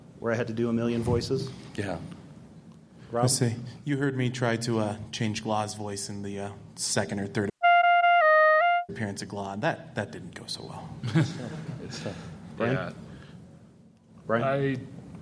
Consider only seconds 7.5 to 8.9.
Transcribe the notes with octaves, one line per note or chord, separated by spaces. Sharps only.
F5
F5
F5
D#5
F5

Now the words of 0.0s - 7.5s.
where I had to do a million voices. Yeah. Rob? Let's see. You heard me try to uh, change Glaw's voice in the uh, second or third